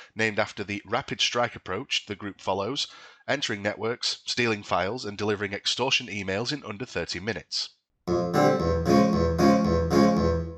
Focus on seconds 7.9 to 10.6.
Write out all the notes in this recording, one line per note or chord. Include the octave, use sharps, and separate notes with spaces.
F2
D3 G3 C4
E2
C#3 F3 G#3 C#4
E2
C#3 F3 G#3 C#4
E2
C#3 F3 G#3 C#4
E2